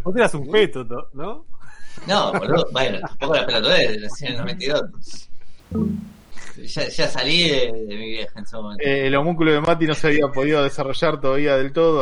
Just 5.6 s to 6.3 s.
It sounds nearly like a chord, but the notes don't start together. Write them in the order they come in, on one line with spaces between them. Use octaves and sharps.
F2 A3 E3 G3